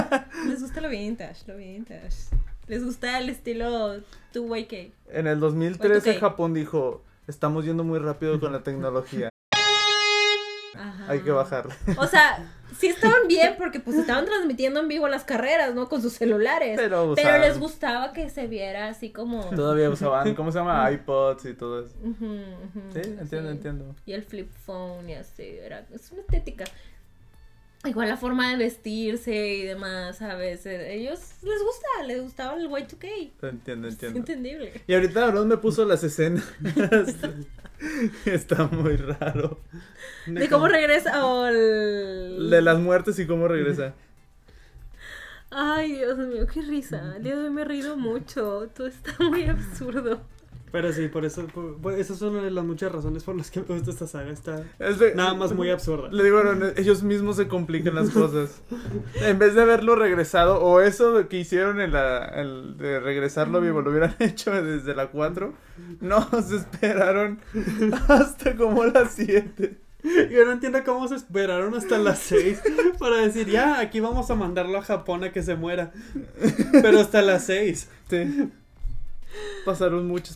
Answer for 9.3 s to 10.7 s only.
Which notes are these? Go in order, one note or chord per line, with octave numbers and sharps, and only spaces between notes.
G#4 G#5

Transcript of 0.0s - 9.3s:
Les gusta lo vintage, lo vintage. Les gusta el estilo 2YK. En el 2013 Bueno, ok. Japón dijo, estamos yendo muy rápido con la tecnología,